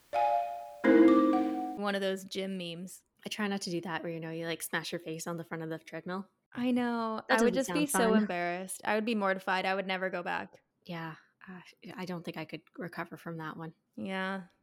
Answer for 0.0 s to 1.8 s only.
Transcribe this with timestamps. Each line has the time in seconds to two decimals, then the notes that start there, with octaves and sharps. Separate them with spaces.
0.13 D5 F5 G#5
0.84 A3 C4 D#4 E4 A#4 C5
1.08 D6
1.33 F#5